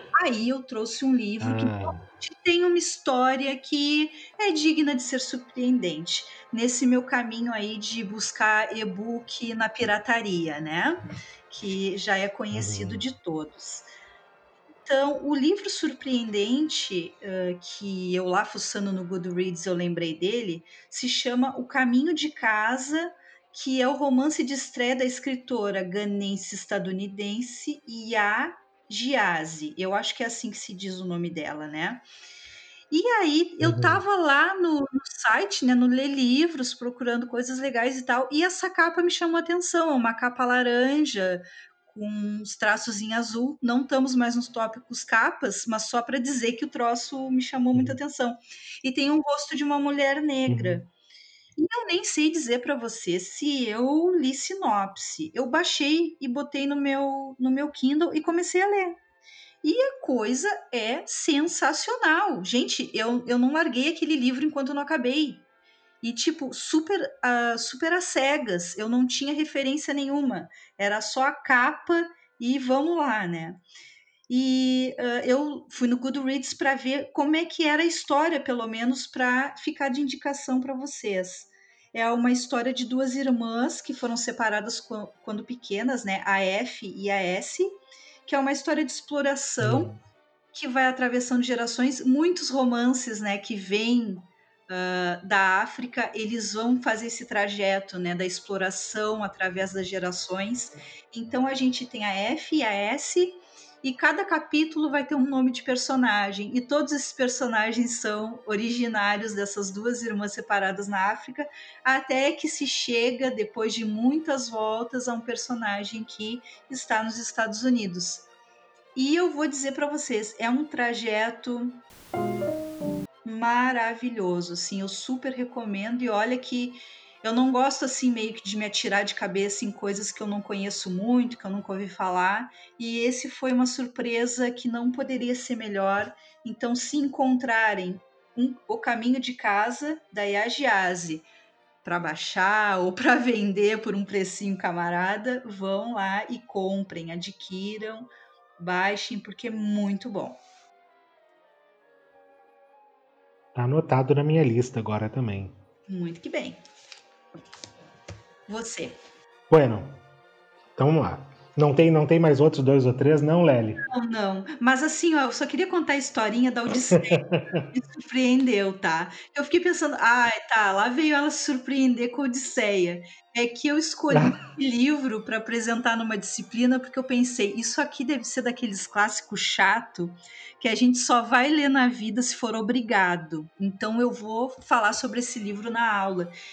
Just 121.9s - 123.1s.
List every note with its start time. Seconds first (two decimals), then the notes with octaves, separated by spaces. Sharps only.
122.13 B2 G#3 F4 F5
122.41 D5
122.47 D#4 D#5
122.80 F2 D3 G3 D4 D5